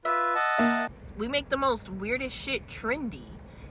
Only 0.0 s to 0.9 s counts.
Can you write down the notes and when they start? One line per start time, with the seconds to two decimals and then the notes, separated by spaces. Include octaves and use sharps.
0.05 F4 B4 E5
0.35 D#5 F#5 A5
0.58 A#3 E5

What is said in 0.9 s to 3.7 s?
we make the most weirdest shit trendy.